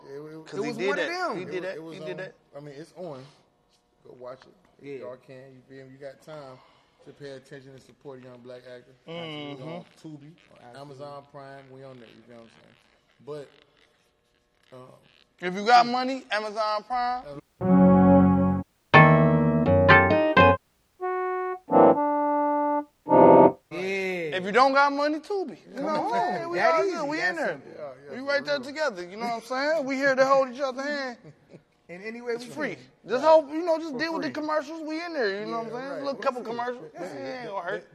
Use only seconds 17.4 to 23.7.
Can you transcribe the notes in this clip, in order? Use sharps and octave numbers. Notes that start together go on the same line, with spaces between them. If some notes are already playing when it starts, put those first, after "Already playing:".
F#1 F#3 C#4
E2 D#3 A#3 A4 E5
F#2
F4 G4 A4
D#4
F#2 B3 C5 G#5
F#4
A2 E3 F#3 A#3 C4 D4
D4
E2 G2 C3 F3 D4 D#4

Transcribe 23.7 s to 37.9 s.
Yeah. If you don't got money, Tubi. You know what I'm on. saying? We That all good. We That in there. yeah, yeah, we for right there together. You know what I'm saying? We here to hold each other's hand. In any way we free. can. Just hope you know. Just deal with the commercials. We in there. You know what I'm saying? right. A little For couple free. commercials. Yeah, Yeah, ain't gonna hurt.